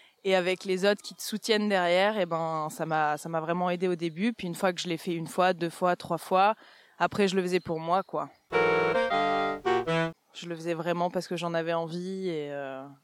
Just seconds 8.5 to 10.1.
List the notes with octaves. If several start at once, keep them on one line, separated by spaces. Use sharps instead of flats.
G#2 E3 F#3 F#4 A4 A#4
A#3 C5
D3 G3 G4 D#5 F5
A#2 F#4 G4
E3